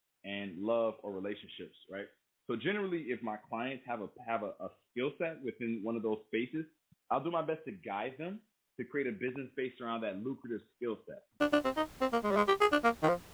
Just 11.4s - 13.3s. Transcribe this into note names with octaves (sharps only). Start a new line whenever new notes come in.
D4
D4
C4
D#4
C4
A#3
G#3
G3
G#3
G4
G#4
D4
A#3
D#3
F3